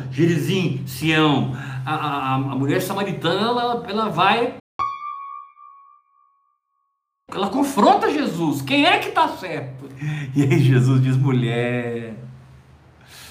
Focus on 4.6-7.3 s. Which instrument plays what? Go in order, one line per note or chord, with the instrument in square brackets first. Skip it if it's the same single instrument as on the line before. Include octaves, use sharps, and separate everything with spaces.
[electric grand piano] C#6 D6